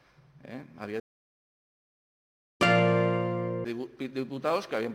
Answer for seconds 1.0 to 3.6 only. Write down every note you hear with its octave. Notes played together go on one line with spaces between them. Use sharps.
A#2 F3 D5 F5